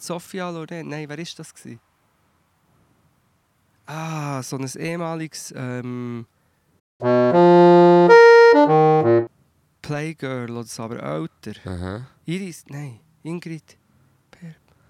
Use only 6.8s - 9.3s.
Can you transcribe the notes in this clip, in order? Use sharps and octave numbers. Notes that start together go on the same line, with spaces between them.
B2
F3
A#4
D4
D#3
A#2